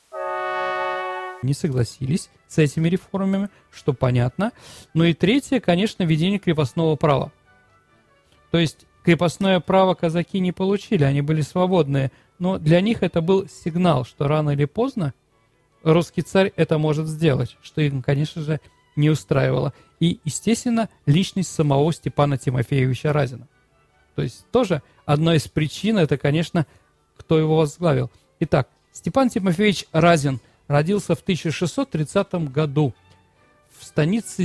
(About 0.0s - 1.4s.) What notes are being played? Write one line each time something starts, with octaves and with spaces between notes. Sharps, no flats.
F#4 C#5 D#5 A5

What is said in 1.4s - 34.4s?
не согласились с этими реформами, что понятно. Ну и третье, конечно, введение крепостного права. То есть крепостное право казаки не получили, они были свободные, но для них это был сигнал, что рано или поздно русский царь это может сделать, что им, конечно же, не устраивало. И, естественно, личность самого Степана Тимофеевича Разина. То есть тоже одна из причин, это, конечно, кто его возглавил. Итак, Степан Тимофеевич Разин родился в 1630 году в станице